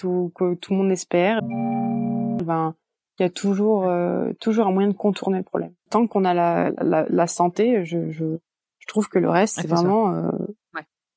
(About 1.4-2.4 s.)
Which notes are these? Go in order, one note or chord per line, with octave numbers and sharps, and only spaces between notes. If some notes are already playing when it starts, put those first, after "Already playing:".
Already playing: C#3 G3 A#3
G5